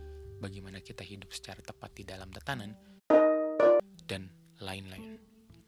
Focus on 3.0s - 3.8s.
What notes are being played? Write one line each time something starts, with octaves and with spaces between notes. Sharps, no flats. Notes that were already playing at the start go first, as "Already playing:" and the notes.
D#4 A#4 D#5
F4 A#4 D5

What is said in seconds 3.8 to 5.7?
dan lain-lain.